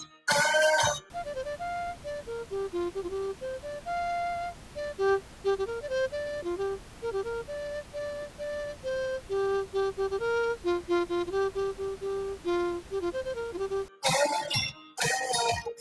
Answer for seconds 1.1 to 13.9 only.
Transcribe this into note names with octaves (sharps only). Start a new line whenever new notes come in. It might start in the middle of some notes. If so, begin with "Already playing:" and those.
F5
D5
C5
D5
F5
D5
A#4
G4
F4
G4
F4
G4
C5
D5
F5
D5
G4
G4
G4
A#4
D5
C5
D5
F4
G4
A#4
G4
A#4
D5
D5
D5
C5
G4
G4
G4
G4
A#4
F4
F4
F4
F4
G4
G4
G4
G4
F4
G4
F4
C5
C5
A#4
F4
G4
G4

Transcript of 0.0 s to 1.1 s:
ah,